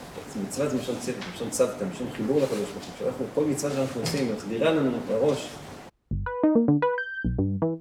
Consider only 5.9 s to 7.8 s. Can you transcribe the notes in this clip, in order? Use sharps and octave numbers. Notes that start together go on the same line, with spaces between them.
G1
B4
D#4
A#3
D3
B4
G6
B1
G2
E3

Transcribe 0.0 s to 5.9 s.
מצווה זה מלשון צוות, מלשון צוותא, מלשון חיבור לקדוש ברוך הוא. שאנחנו, כל מצווה שאנחנו עושים, מחדירה לנו בראש